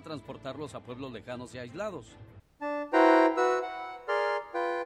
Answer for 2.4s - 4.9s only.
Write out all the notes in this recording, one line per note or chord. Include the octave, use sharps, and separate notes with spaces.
D4 A5
E4 F#4 B4 C5 G5 A#5
F#4 B4 E6
F#5
G#4 A#4 D5 C6 F6
F4 B4 G5